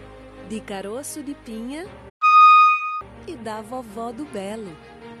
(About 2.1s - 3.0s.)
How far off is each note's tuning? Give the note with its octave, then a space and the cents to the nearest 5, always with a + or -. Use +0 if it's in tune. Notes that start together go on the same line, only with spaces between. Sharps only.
D#6 -5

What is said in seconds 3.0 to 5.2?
e da vovó do Belo.